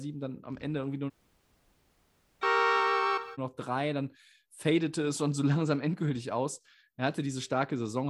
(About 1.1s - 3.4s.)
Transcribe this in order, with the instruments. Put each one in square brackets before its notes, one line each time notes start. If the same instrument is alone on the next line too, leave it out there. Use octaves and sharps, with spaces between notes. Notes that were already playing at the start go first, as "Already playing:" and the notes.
[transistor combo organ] G4 C#6 E6 [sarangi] A#4